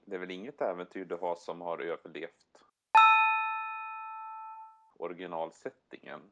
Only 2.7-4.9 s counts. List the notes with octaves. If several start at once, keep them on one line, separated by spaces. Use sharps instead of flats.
A5 E6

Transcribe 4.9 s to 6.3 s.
originalsättningen.